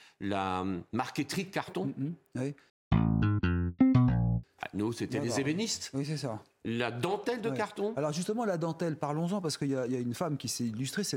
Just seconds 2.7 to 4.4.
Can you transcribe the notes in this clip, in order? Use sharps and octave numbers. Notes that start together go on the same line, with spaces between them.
A1
G#2
F2
C4
B2
A#1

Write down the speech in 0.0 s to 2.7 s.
la marqueterie de carton. Oui.